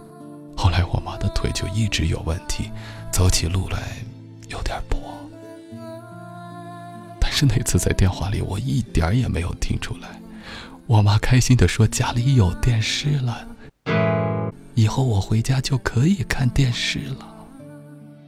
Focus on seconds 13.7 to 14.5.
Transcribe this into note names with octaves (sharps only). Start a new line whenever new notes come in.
F#2 A2 E3 G#3 B4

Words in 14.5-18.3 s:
以后我回家就可以看电视了。”